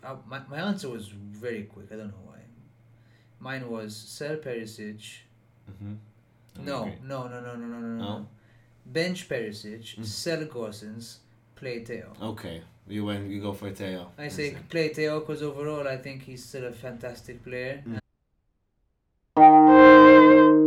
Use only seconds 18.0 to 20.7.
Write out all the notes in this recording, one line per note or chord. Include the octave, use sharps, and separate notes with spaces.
D#3
C5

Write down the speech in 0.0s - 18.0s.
Uh, my, my answer was very quick. I don't know why. Mine was sell Perisic. Mm-hmm. No, no, no, no, no, no, no, no. No? Bench Perisic, Mm. sell Gosens, play Theo. Okay, you went. You go for Theo. I say play Theo because overall I think he's still a fantastic player, Mhm.